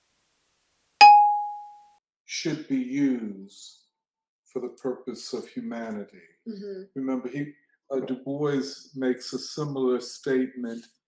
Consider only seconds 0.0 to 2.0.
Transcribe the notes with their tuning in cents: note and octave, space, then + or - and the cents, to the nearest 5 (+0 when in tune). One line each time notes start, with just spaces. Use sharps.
G#5 -5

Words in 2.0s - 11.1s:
should be used for the purpose of humanity. Mm-hmm. Remember, he uh, Du Bois makes a similar statement